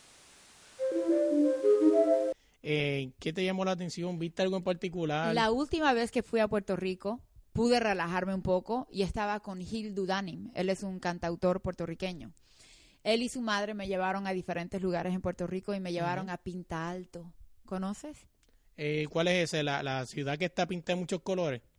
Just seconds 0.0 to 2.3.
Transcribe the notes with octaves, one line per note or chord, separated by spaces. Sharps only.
C5
E4
D5
D4
C5
G#4
D#4
E5
C5